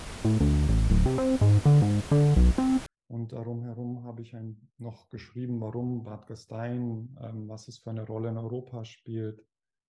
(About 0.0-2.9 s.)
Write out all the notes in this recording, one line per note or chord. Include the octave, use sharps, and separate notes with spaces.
A2
D2
A1
D1
C3
C4
G#2
D3
G#2
D3
B1
C4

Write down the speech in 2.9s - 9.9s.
Und darum herum habe ich ein, noch geschrieben, warum Bad Gastein, ähm, was es für eine Rolle in Europa spielt.